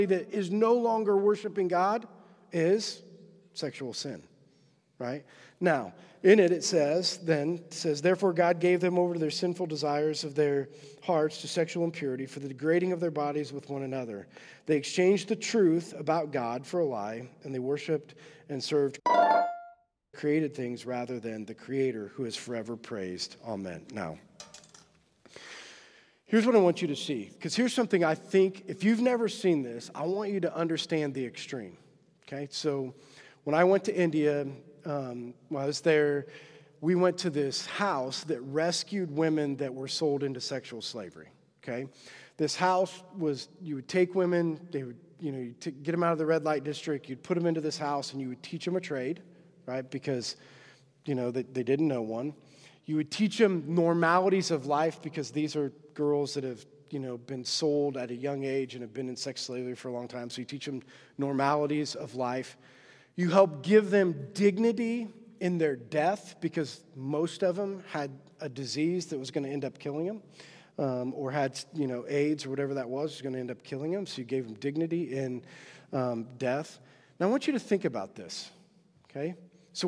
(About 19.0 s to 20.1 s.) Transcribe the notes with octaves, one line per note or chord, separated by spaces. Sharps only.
B5
F5
A5
F5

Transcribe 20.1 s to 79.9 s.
created things rather than the Creator who is forever praised. Amen. Now, Here's what I want you to see, because here's something I think, if you've never seen this, I want you to understand the extreme. Okay, so when I went to India, um, I was there, we went to this house that rescued women that were sold into sexual slavery. Okay, this house was you would take women, they would you know you get them out of the red light district, you'd put them into this house, and you would teach them a trade, right? Because you know they, they didn't know one. You would teach them normalities of life because these are girls that have you know been sold at a young age and have been in sex slavery for a long time. So you teach them normalities of life. You help give them dignity in their death because most of them had a disease that was going to end up killing them. Um, or had you know AIDS or whatever that was, was going to end up killing them. So you gave them dignity in um, death. Now I want you to think about this. Okay, so